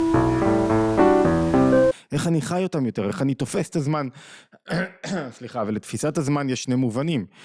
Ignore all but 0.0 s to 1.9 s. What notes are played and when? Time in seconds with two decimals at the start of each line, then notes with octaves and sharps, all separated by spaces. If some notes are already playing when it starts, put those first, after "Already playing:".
Already playing: E4
0.14 B1
0.42 A2 G3
0.70 A2
0.97 G3 D4 F#4
1.25 E2
1.54 C3 G3
1.72 C5